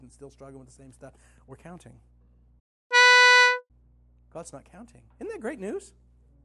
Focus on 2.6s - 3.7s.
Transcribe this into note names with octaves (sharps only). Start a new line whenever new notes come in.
B4